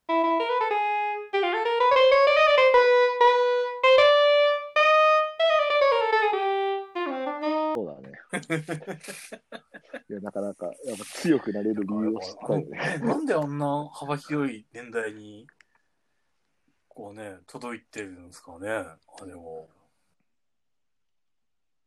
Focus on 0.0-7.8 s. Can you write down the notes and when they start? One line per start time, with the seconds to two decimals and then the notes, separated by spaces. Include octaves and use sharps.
0.09 E4
0.24 E4
0.39 A#4
0.49 B4
0.60 A4
0.71 G#4
1.33 G4
1.43 F4
1.53 A4
1.65 A#4
1.80 B4
1.91 C#5
1.96 C5
2.11 C#5
2.27 D5
2.37 D#5
2.47 D5
2.58 C5
2.74 B4
3.21 B4
3.83 C5
3.98 D5
4.76 D#5
5.39 E5
5.50 D#5
5.59 D5
5.70 D5
5.81 C#5
5.92 A#4
6.02 A4
6.12 A4
6.22 G#4
6.33 G4
6.96 F4
7.06 C#4
7.11 C4
7.26 D4
7.42 D#4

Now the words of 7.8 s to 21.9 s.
そうだね。いや、なかなか、やっぱ強くなれる理由を知ったよね。うんなんであんな幅広い年代に、こうね、届いてるんですかね、あれも。